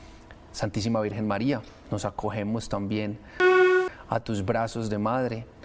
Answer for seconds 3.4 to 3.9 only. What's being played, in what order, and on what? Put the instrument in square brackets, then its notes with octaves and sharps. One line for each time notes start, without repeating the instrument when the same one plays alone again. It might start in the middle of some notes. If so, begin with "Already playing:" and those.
Already playing: [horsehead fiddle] F#4